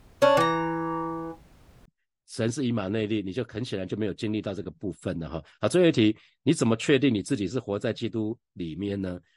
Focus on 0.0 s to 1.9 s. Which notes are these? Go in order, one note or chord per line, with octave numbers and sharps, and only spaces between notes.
C#4 D4
E3 A#5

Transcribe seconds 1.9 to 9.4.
神是以马内利，你就很显然就没有经历到这个部分了哈。好，最后一题，你怎么确定你自己是活在基督里面呢？